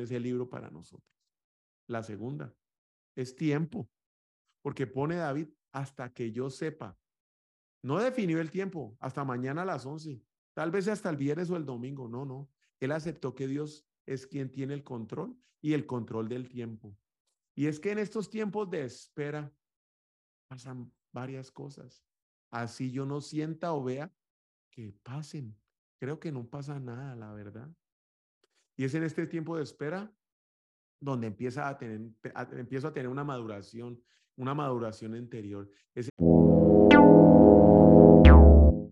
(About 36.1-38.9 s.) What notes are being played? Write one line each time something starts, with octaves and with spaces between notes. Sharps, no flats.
E2 G#2
D4
D2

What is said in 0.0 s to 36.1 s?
ese libro para nosotros. La segunda es tiempo, porque pone David hasta que yo sepa. No definió el tiempo, hasta mañana a las 11. Tal vez hasta el viernes o el domingo. No, no. Él aceptó que Dios es quien tiene el control y el control del tiempo. Y es que en estos tiempos de espera pasan varias cosas. Así yo no sienta o vea que pasen. Creo que no pasa nada, la verdad. Y es en este tiempo de espera donde empieza a tener, empiezo a tener una maduración, una maduración interior. Es